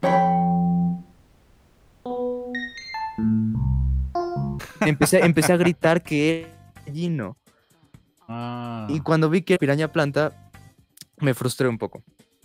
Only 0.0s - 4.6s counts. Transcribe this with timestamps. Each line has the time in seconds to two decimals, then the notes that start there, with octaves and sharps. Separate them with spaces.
0.03 F2 C#5 G5 A#5 B5
2.06 B3
2.55 A#6
2.77 C7
2.94 A5
3.18 A2
3.55 C2
4.15 F4
4.36 C#2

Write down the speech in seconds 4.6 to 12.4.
empecé, empecé a gritar que era Gino. Ah, Y cuando vi que era Piraña Planta, me frustré un poco.